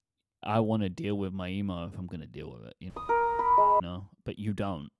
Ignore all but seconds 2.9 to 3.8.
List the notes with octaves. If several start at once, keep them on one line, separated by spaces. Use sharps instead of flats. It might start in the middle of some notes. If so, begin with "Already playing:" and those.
D#6
A#4
B5
G#3